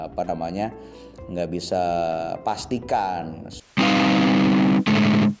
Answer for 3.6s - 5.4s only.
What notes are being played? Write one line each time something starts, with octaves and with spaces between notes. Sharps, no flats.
G3 C4 D#4 F#4 B4 F5
A2 D3 G#3 A3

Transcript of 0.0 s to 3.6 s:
apa namanya nggak bisa pastikan